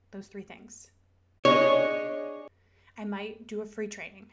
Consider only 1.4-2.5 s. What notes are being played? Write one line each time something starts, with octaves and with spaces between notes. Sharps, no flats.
D4 G#4 C#5 D#5